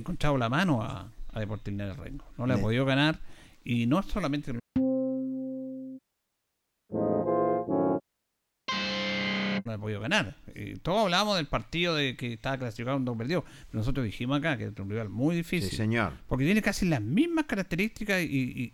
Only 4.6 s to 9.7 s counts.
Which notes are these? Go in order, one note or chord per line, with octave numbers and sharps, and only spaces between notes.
C4
A1 E2 A2 F3 G#3 D#4
A#1 E3 F3 F4 G#4 C5
F#2 A2 D#3 F3 C4 C#4
G2 C5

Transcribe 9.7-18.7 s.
le ha podido ganar. eh, todos hablábamos del partido de que estaba clasificado un dos perdido. Pero nosotros dijimos acá que es un rival muy difícil. Sí, señor. Porque tiene casi las mismas características y,